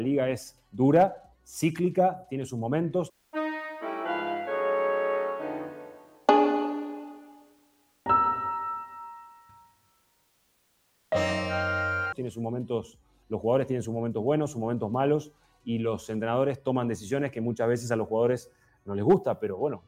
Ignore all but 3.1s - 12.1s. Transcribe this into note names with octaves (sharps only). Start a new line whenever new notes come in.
D#4
G3 A3 C#4 E4
G#2 F3 B4 F5
F#3 A3 C#4 D#4 G#4 C#5
F2 D3 A3 B3 D#4
D4 G#4
A#5 E6
F#2 A#3 C4 D#4 C#5 D#5
G5 F6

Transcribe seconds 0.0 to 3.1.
liga es dura, cíclica, tiene sus momentos,